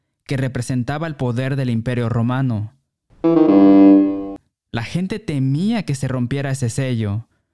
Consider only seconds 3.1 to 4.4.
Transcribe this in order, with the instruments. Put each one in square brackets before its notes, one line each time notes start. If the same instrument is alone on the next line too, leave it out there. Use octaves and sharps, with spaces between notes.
[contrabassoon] E3
D#3
G2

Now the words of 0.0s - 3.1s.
que representaba el poder del imperio romano.